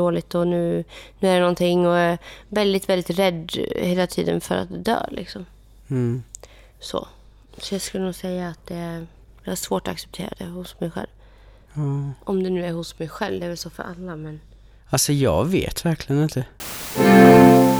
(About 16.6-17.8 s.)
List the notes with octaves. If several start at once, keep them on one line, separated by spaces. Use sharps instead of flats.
C3 G3 C4 F4 A4